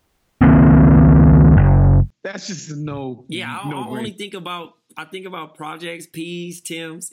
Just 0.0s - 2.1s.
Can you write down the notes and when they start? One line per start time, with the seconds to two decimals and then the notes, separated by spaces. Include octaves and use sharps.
0.41 C#2 D#3 A#3 C4
1.57 F#1